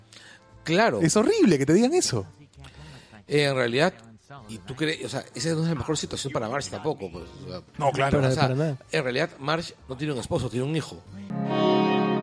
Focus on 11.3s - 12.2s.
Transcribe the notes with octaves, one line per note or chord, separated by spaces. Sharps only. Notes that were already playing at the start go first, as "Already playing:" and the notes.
Already playing: C#3 F3 G#3
D#4 F#4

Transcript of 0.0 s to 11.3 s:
Claro. Es horrible que te digan eso. Eh, en realidad, y tú crees, o sea, esa no es la mejor situación para Marge tampoco. Pues, o sea, No, claro. Para- o sea, para nada. en realidad, Marge no tiene un esposo, tiene un hijo.